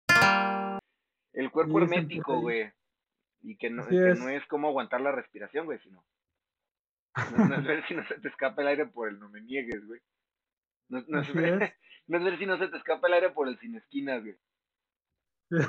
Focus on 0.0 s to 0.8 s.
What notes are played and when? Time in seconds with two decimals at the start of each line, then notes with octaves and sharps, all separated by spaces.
0.09 F4
0.15 A#3
0.22 G3